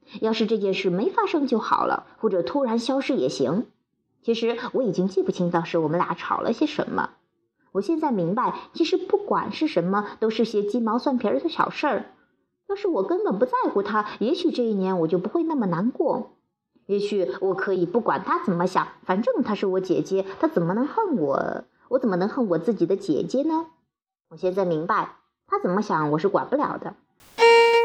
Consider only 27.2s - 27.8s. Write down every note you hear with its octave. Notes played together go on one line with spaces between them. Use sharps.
A#4